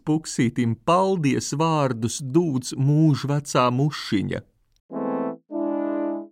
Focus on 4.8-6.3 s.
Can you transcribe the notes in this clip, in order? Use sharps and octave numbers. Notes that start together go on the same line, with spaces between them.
E3 G#3 A3 B3 C4
G#3 D4 E4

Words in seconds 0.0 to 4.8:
puksītim paldies vārdus dūts mūžvecā mušiņa.